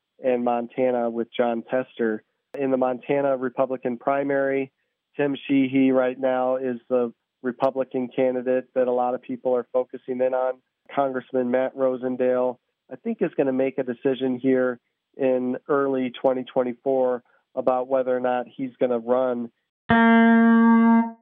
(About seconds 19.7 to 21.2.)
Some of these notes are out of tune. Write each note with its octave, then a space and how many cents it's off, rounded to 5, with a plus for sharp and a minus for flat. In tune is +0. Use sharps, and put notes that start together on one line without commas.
A#3 -30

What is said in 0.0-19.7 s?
and Montana with Jon Tester. In the Montana Republican primary, Tim Sheehy right now is the Republican candidate that a lot of people are focusing in on. Congressman Matt Rosendale, I think, is going to make a decision here in early 2024 about whether or not he's going to run